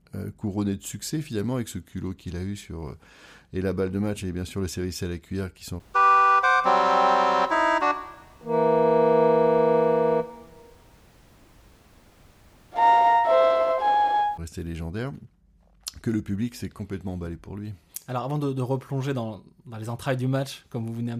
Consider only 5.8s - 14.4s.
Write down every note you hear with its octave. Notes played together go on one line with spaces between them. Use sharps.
G4 B4
C5 F#5 D6
F#3 G3 C4
D#4 E4
D4 F#4
E3 A#3
F5 A#5
C5 E5
G#5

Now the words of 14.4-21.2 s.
restés légendaires que le public s'est complètement emballé pour lui. Alors avant de, de replonger dans, dans les entrailles du match comme vous venez un